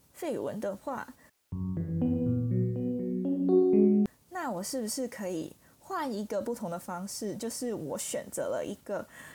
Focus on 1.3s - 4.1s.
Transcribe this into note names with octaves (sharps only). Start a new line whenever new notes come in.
F#2
E3
B3
A#2
F#3
B3
F#3
C#4
F#4
G#3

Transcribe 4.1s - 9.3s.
那我是不是可以换一个不同的方式？就是我选择了一个